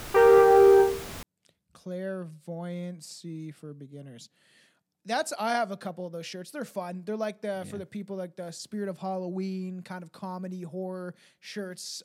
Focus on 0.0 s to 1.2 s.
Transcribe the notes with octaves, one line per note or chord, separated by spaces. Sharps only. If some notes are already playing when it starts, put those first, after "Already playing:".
G4 A#4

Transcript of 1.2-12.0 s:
clairvoyancy for beginners. That's I have a couple of those shirts. They're fun. They're like the for the people like the spirit of Halloween kind of comedy horror shirts.